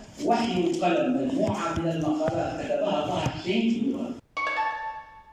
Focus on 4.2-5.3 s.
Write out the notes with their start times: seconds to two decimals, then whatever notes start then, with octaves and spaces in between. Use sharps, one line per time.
4.37 C#6
4.47 C#5
4.56 A5